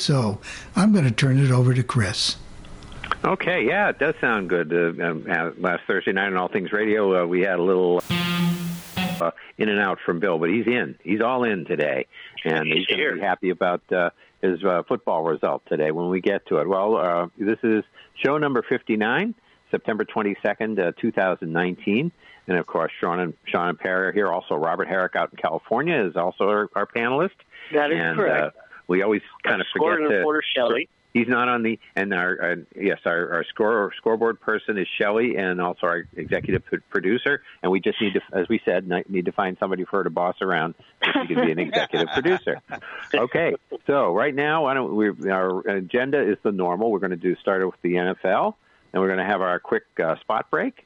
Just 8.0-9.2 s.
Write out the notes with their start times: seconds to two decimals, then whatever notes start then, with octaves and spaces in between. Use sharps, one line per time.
8.11 F3
8.98 F#3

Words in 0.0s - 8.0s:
So I'm going to turn it over to Chris. Okay, yeah, it does sound good. Uh, um, uh, last Thursday night on All Things Radio, uh, we had a little